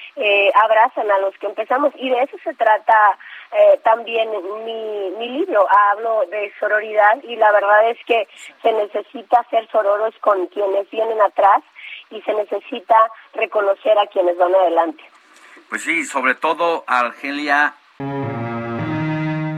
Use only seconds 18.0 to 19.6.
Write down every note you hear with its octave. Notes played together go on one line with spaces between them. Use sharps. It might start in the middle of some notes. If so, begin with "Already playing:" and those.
Already playing: C#3
A#2
D#3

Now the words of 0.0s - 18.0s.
eh, abrazan a los que empezamos y de eso se trata eh, también mi, mi libro. Hablo de sororidad y la verdad es que se necesita ser sororos con quienes vienen atrás y se necesita reconocer a quienes van adelante. Pues sí, sobre todo, Argelia,